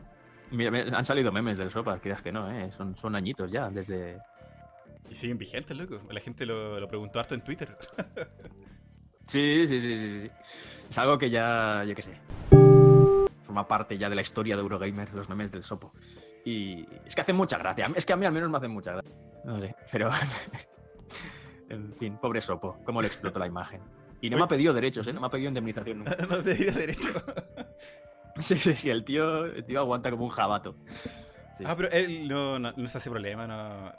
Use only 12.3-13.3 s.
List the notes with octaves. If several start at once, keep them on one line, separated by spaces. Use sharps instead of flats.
C3 D#3 G3 D4 G4